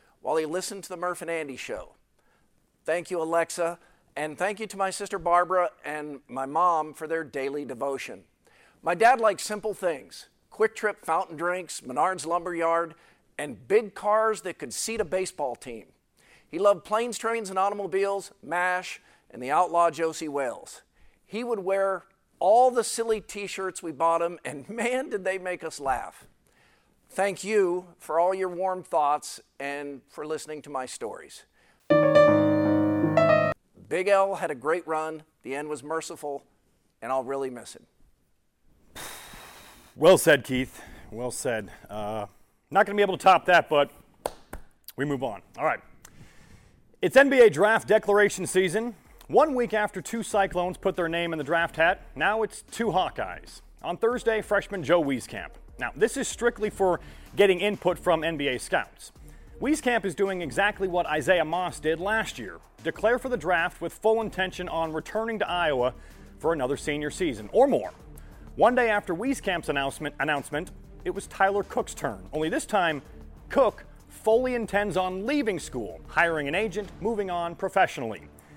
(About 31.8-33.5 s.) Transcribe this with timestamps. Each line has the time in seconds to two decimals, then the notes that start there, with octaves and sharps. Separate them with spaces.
31.90 D#3 D5
32.03 C#5
32.15 D5
32.28 G#2
32.65 G#2
33.03 D#3
33.17 E5
33.29 D#5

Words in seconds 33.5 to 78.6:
Big L had a great run, the end was merciful, and I'll really miss him. Well said, Keith. Well said. Uh, not going to be able to top that, but we move on. All right. It's NBA draft declaration season. One week after two Cyclones put their name in the draft hat, now it's two Hawkeyes. On Thursday, freshman Joe Wieskamp Now, this is strictly for getting input from NBA scouts. Wieskamp is doing exactly what Isaiah Moss did last year declare for the draft with full intention on returning to Iowa for another senior season or more. One day after Wieskamp's announcement, announcement, it was Tyler Cook's turn. Only this time, Cook fully intends on leaving school, hiring an agent, moving on professionally.